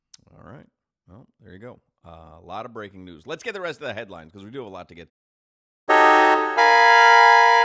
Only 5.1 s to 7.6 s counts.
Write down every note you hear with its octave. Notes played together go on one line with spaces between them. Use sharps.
D#4 F#4 G4 A4 C#5 D#5
A#4 F5 G#5 B5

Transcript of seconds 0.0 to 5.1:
All right. Well, there you go. Uh, a lot of breaking news. Let's get the rest of the headlines because we do have a lot to get